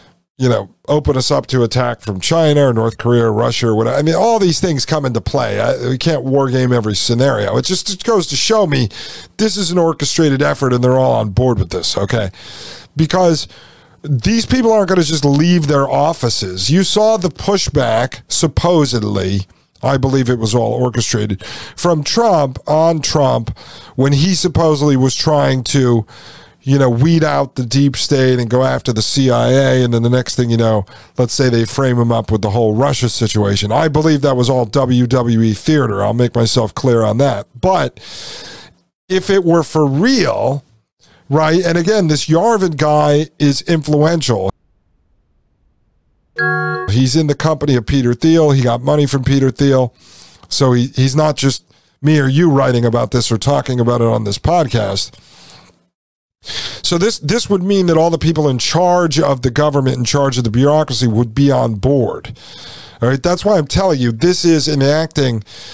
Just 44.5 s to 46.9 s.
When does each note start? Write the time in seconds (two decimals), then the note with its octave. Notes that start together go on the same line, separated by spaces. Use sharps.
46.39 D#3 F#4 F6 G#6